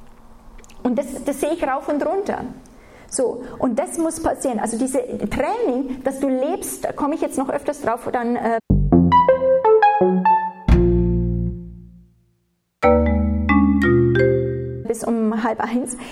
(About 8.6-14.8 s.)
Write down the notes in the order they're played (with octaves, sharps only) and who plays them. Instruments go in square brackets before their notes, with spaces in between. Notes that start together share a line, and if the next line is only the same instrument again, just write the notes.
[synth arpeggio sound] G1
F2
B5
C5
A4
G#5
F#3
A5
[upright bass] A#1 F3
[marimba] D#2 A#3 B4 D5 E6
G#3
G#3 C#4 D4
B2 F4 A#6
G4 C5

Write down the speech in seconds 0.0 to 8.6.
Und das, das sehe ich rauf und runter. So, und das muss passieren. Also diese Training, dass du lebst, da komme ich jetzt noch öfters drauf, dann äh,